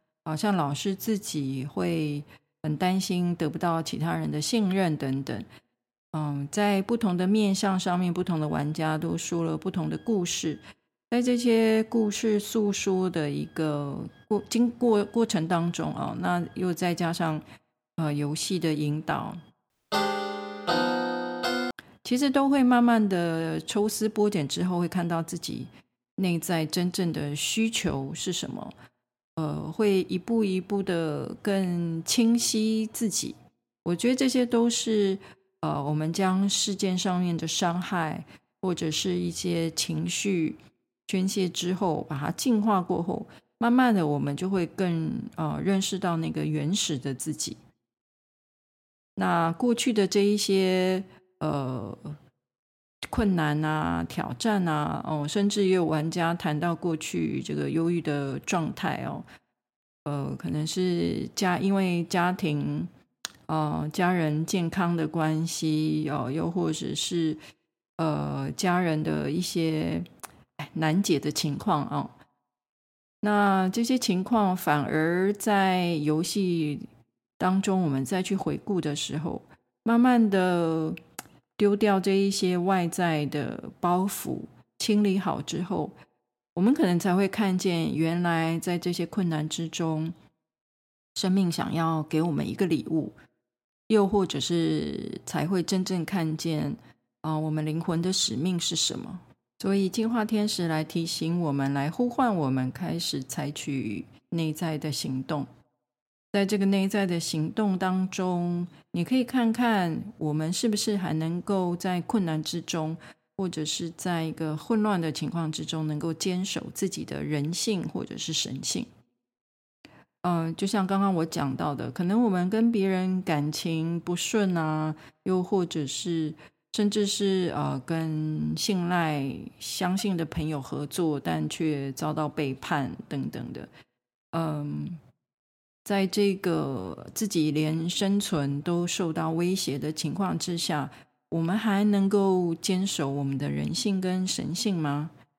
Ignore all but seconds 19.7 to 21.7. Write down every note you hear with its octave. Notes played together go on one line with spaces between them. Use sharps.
G#3 D4 G4 C5
F3 B3 D#4
B3 F4 C5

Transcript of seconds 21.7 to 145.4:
其实都会慢慢的抽丝剥茧之后，会看到自己内在真正的需求是什么，呃，会一步一步的更清晰自己。我觉得这些都是呃，我们将事件上面的伤害或者是一些情绪。宣泄之后，把它净化过后，慢慢的我们就会更呃认识到那个原始的自己。那过去的这一些呃困难啊、挑战啊，哦，甚至也有玩家谈到过去这个忧郁的状态哦，呃，可能是家因为家庭。呃，家人健康的关系哦，又或者是呃，家人的一些难解的情况啊，那这些情况反而在游戏当中，我们再去回顾的时候，慢慢的丢掉这一些外在的包袱，清理好之后，我们可能才会看见，原来在这些困难之中，生命想要给我们一个礼物。又或者是才会真正看见啊，我们灵魂的使命是什么？所以净化天使来提醒我们，来呼唤我们，开始采取内在的行动。在这个内在的行动当中，你可以看看我们是不是还能够在困难之中，或者是在一个混乱的情况之中，能够坚守自己的人性或者是神性。嗯、就像刚刚我讲到的，可能我们跟别人感情不顺啊，又或者是甚至是呃跟信赖、相信的朋友合作，但却遭到背叛等等的。嗯，在这个自己连生存都受到威胁的情况之下，我们还能够坚守我们的人性跟神性吗？